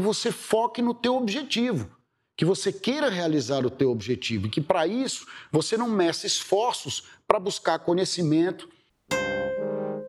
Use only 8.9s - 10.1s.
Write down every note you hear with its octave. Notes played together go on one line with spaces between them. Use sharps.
C#2 G2 C5
D#3 G3 G#3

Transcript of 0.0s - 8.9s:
você foque no teu objetivo, que você queira realizar o teu objetivo e que para isso você não meça esforços para buscar conhecimento,